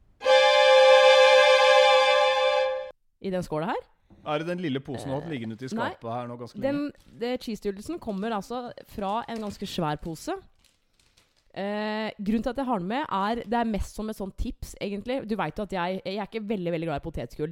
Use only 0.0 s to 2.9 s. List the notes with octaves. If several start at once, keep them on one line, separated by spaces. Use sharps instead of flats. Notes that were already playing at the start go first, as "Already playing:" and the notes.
C5 D5 G#5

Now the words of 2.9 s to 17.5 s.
i den skåla her. Er det den lille posen du har hatt liggende ute i nei, skapet her nå ganske lenge? Den det cheese doodlesen kommer altså fra en ganske svær pose. Uh, grunnen til at jeg har den med, er Det er mest som et sånt tips, egentlig. Du veit jo at jeg, jeg er ikke veldig veldig glad i potetgull.